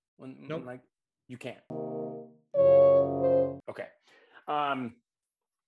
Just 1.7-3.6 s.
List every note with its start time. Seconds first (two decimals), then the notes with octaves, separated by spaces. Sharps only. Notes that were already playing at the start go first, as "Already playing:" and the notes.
Already playing: C3 D#3 A#3
2.54 F#2 C#3 F3 C#5
3.18 C5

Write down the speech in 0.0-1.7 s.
When, nope. like you can't.